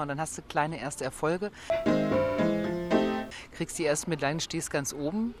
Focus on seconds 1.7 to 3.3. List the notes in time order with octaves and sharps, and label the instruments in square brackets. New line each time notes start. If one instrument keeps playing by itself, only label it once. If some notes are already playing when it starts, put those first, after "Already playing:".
Already playing: [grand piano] E5
[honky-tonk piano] D#3 G#3 C4
[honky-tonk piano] G2 [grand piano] C5
[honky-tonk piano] E3 G#3
F3
A3 C4 D#4 G4